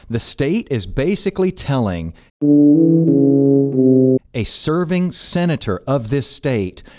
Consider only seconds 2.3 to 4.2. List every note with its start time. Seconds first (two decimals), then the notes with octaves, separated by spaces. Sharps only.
2.42 D3
2.75 E3
3.08 C#3
3.73 C3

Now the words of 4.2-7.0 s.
a serving senator of this state,